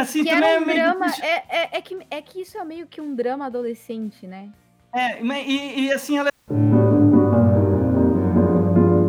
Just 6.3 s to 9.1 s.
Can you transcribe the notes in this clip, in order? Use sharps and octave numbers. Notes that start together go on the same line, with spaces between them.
A2 D3
G3 B3 D4 F#4
G#2 D3
G3 B3 D4 F#4
G2 A#2
G3 A#3 D#4
F2 A#2
G3 A#3 D#4
F#2 F3
G#3 B3 D4 F4
G2 F3
G#3 B3 D4 F4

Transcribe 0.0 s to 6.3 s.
assim, que também é um meio drama. É, é, é, que, é que isso é meio que um drama adolescente, né? É, mas- e, e, assim, ela